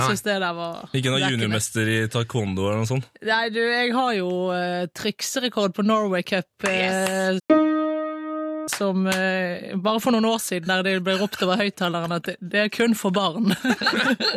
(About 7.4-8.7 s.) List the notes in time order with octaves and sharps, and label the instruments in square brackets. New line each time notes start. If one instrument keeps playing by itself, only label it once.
[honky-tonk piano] D#4